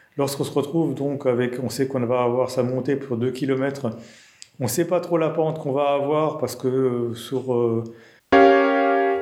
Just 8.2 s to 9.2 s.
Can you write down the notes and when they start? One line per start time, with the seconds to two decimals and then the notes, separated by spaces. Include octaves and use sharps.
8.32 C#4 G4 A#4 C#5 F5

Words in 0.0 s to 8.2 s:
lorsqu'on se retrouve donc avec, on sait qu'on va avoir sa montée pour 2 km on ne sait pas trop la pente qu'on va avoir parce que euh, sur euh,